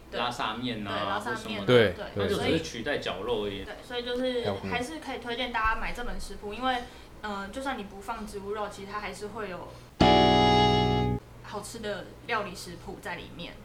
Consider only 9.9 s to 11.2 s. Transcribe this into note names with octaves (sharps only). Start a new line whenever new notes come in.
B1 G2 E4 F#4 G#4 D5